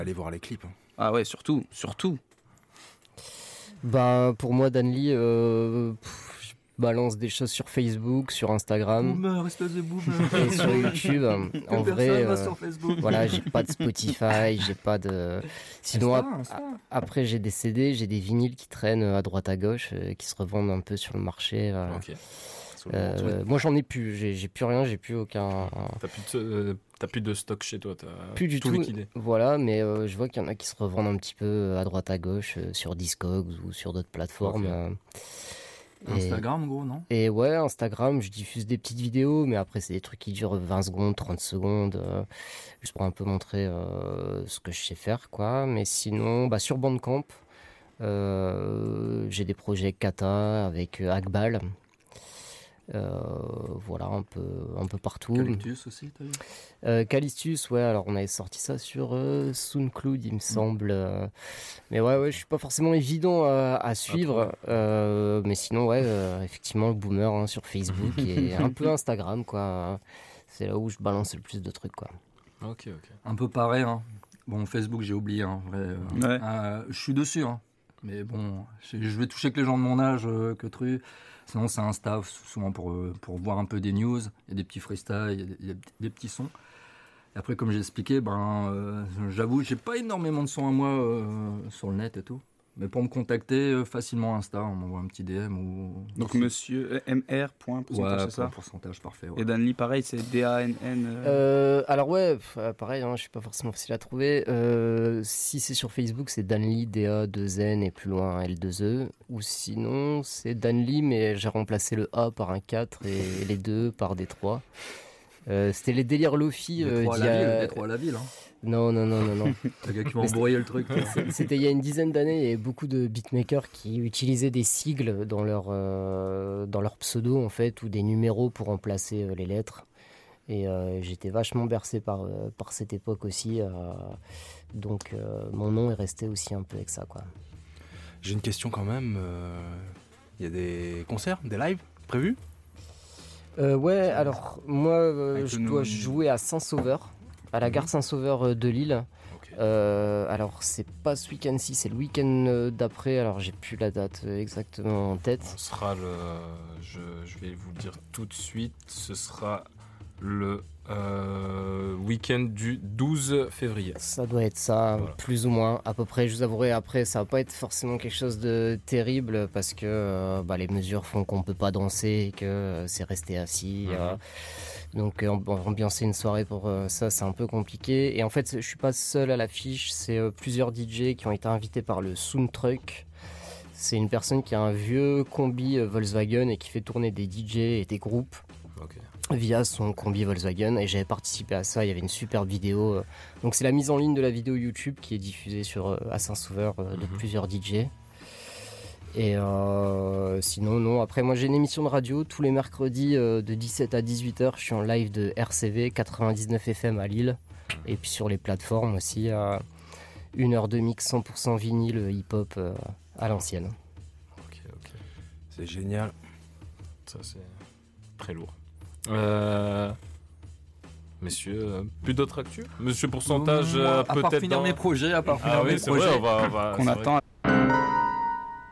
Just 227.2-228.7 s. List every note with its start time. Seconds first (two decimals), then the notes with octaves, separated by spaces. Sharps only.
227.44 C2 D3 G#3 C4 F#6
227.70 A#5 B5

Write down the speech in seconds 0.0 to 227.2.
euh allez voir les clips. hein. Ah ouais, surtout, surtout. Bah, pour moi, Danly, euh, pff, je balance des choses sur Facebook, sur Instagram. Boomer, espèce de boomer. Et sur YouTube, en vrai, euh, sur Facebook. voilà, j'ai pas de Spotify, j'ai pas de. Sinon, ap- après, j'ai des CD, j'ai des vinyles qui traînent à droite à gauche, euh, qui se revendent un peu sur le marché. voilà. Euh, moi, j'en ai plus, j'ai j'ai plus rien, j'ai plus aucun. T'as plus, de, euh, t'as plus de stock chez toi, t'as Plus du tout. liquidé. Voilà, mais euh, je vois qu'il y en a qui se revendent un petit peu à droite à gauche euh, sur Discogs ou sur d'autres plateformes. Instagram, gros, non? Et ouais, Instagram, je diffuse des petites vidéos, mais après, c'est des trucs qui durent 20 secondes, 30 secondes, euh, juste pour un peu montrer euh, ce que je sais faire, quoi. Mais sinon, bah, sur Bandcamp, euh, j'ai des projets kata avec euh, Akbal. Voilà, un peu, un peu partout. Calictus aussi, t'as vu? Euh, Callistus, ouais, alors on avait sorti ça sur euh, SoundCloud, il me semble. euh. Mais ouais, ouais, je suis pas forcément évident à, à suivre. euh, mais sinon, ouais, euh, effectivement, le boomer hein, sur Facebook et un peu Instagram, quoi. C'est là où je balance le plus de trucs, quoi. Ok, ok. Un peu pareil. Hein. Bon, Facebook, j'ai oublié. Hein, euh, Ouais. euh, je suis dessus. Hein. Mais bon, je je vais toucher que les gens de mon âge, euh, que truc. Sinon, c'est Insta, souvent pour, euh, pour voir un peu des news. Il y a des petits freestyles, des, petits sons. Après, comme j'ai expliqué, ben, euh, j'avoue, j'ai pas énormément de sons à moi euh, sur le net et tout. Mais pour me contacter, euh, facilement Insta, on m'envoie un petit DM ou. Donc monsieur euh, MR point pourcentage, Ouais, c'est ça pourcentage, parfait. ouais. Et Danly, pareil, c'est D-A-N-N. euh, alors ouais, pareil, hein, je suis pas forcément facile à trouver. Euh, si c'est sur Facebook, c'est Danly, D-A-2-N et plus loin L2E. Ou sinon, c'est Danly, mais j'ai remplacé le A par un 4 et les 2 par des 3. Euh, C'était les délires Lofi. euh, d'il y la a- ville, Détroit à la ville, hein. Non, non, non, non, non. Le gars qui m'a embrouillé le truc. C'était il y a une dizaine d'années, il y avait beaucoup de beatmakers qui utilisaient des sigles dans leur, euh, dans leur pseudo, en fait, ou des numéros pour remplacer euh, les lettres. Et euh, j'étais vachement bercé par, euh, par cette époque aussi. donc mon nom est resté aussi un peu avec ça, quoi. J'ai une question quand même. Il y a des concerts, des lives prévus? Ouais, alors moi, je dois jouer à Saint-Sauveur, à la gare Saint-Sauveur euh, de Lille. Euh, alors c'est pas ce week-end-ci, c'est le week-end euh, d'après. Alors j'ai plus la date euh, exactement en tête. Ce sera le. Je, je vais vous le dire tout de suite. Ce sera le euh, week-end du 12 février. Ça doit être ça, plus ou moins, à peu près. Je vous avouerai, après, ça va pas être forcément quelque chose de terrible parce que euh, bah, les mesures font qu'on peut pas danser et que c'est resté assis. Mhm. euh. Donc, euh, amb- ambiancer une soirée pour euh, ça, c'est un peu compliqué. Et en fait, je suis pas seul à l'affiche, c'est euh, plusieurs DJ qui ont été invités par le Soundtruck. C'est une personne qui a un vieux combi Volkswagen et qui fait tourner des DJ et des groupes via son combi Volkswagen et j'avais participé à ça, il y avait une superbe vidéo. Donc c'est la mise en ligne de la vidéo YouTube qui est diffusée sur à Saint-Sauveur de plusieurs DJ. Et euh, sinon non, après moi j'ai une émission de radio tous les mercredis euh, de 17 à 18h, je suis en live de RCV 99 FM à Lille et puis sur les plateformes aussi à une heure de mix 100% vinyle hip-hop euh, à l'ancienne. C'est génial. Ça, c'est très lourd. Euh, Messieurs, euh, plus d'autres actus Monsieur Pourcentage, euh, à part peut-être. finir dans- mes projets, à part Ah finir oui, mes c'est vrai, projets. on va- on va- qu'on c'est attend vrai.